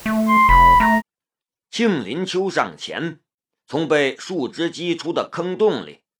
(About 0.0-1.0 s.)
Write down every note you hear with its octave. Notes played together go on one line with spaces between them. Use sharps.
A3
C6
F1 B5
A3 A#5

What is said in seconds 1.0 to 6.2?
庆林秋上前，从被树枝击出的坑洞里